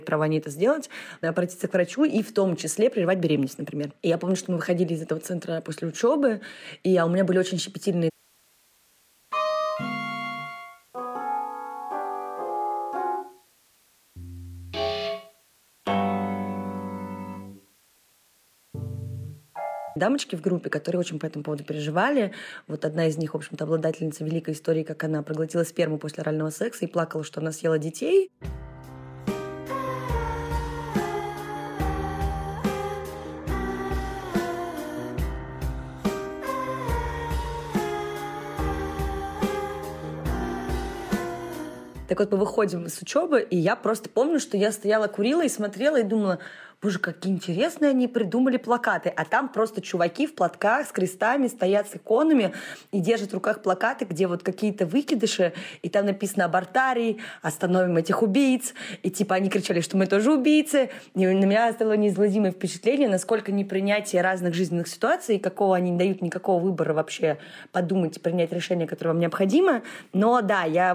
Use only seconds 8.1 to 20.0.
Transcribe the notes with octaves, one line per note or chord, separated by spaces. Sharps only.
D#5 C6 D6 D#6
D3 G#3 B3 F5 C#6
B3 C#5
C#4 A4
D4 G4 C#5
F4 G#4 C5
C#4 F4 F#4
F2
F#3 G#4 C#5 D5 E5 G5 C#6
G2 F#3 B3 A4 F5
G2 B2 D3
D5 E5 F5 G5 G#5 A#5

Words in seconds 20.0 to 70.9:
дамочки в группе, которые очень по этому поводу переживали. Вот одна из них, в общем-то, обладательница великой истории, как она проглотила сперму после орального секса и плакала, что она съела детей. Так вот, мы выходим с учебы, и я просто помню, что я стояла, курила и смотрела, и думала, боже, какие интересные они придумали плакаты. А там просто чуваки в платках с крестами стоят с иконами и держат в руках плакаты, где вот какие-то выкидыши, и там написано «Абортарий», «Остановим этих убийц», и типа они кричали, что мы тоже убийцы. И на меня оставило неизгладимое впечатление, насколько непринятие разных жизненных ситуаций, какого они не дают никакого выбора вообще подумать и принять решение, которое вам необходимо. Но да, я